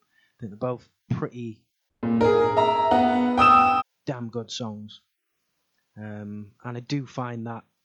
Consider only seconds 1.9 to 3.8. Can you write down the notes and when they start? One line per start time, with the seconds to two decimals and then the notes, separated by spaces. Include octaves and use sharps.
2.03 A#2
2.21 G#4 A#4
2.57 E5 A#5
2.91 B3 F#5
3.38 G5 D#6 E6 E7